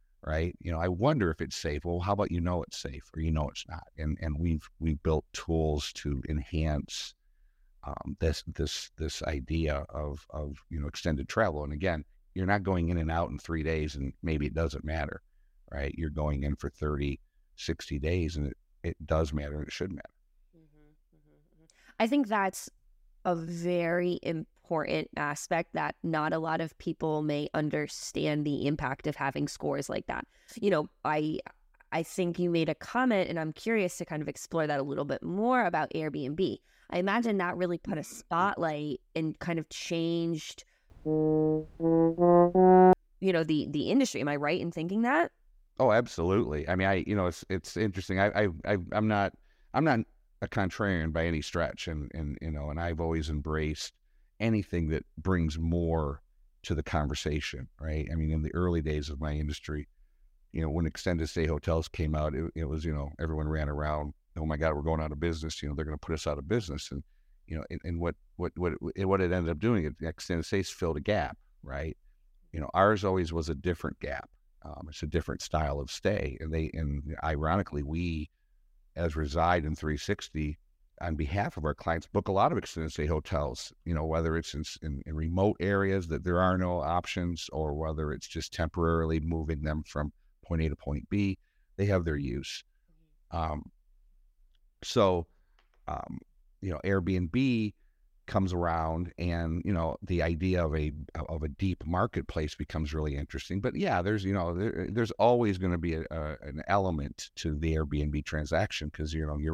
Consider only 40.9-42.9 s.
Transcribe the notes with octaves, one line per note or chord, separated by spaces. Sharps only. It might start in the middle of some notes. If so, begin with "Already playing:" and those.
D#3
E3
F3
F#3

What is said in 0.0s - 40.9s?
right? You know, I wonder if it's safe. Well, how about you know it's safe or you know it's not? And and we've we've built tools to enhance um, this this this idea of of you know extended travel. And again, you're not going in and out in three days and maybe it doesn't matter, right? You're going in for 30, 60 days and it, it does matter and it should matter. Mm-hmm, mm-hmm, mm-hmm. I think that's a very important important aspect that not a lot of people may understand the impact of having scores like that. You know, I I think you made a comment and I'm curious to kind of explore that a little bit more about Airbnb. I imagine that really put a mm-hmm. spotlight and kind of changed,